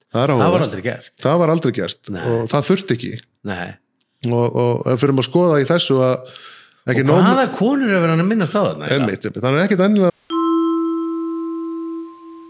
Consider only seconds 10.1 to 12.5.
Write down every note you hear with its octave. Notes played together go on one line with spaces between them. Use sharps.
E4 C6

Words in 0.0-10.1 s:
Það er Það var áhugavert. aldrei gert. Það var aldrei gert og það þurfti ekki. Nei, og, og fyrir að skoða í þessu að ekki og nóg hvaða konur er verið að minnast á þarna þannig er ekkit ennilega